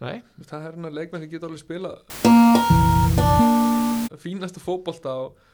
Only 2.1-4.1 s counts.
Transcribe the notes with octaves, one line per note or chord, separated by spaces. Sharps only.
A#3
A#4
F1 A#1 E3
D4
A#3